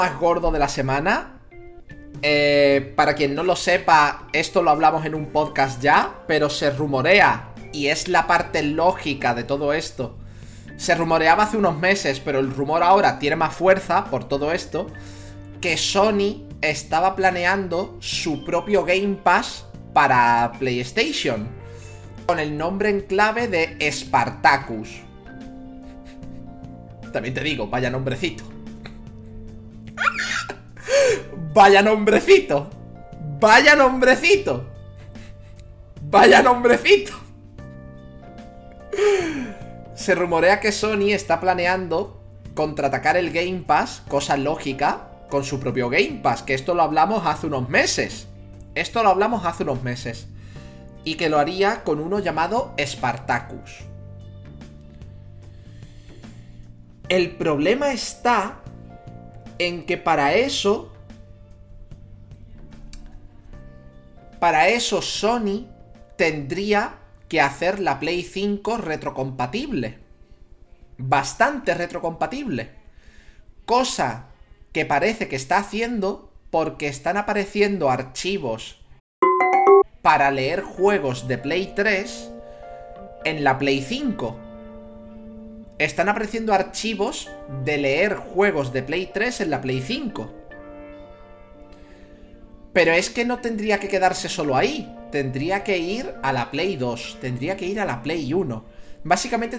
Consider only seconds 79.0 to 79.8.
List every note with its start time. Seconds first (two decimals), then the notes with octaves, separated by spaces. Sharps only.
79.22 F#4
79.40 F#5
79.53 G5
79.67 G4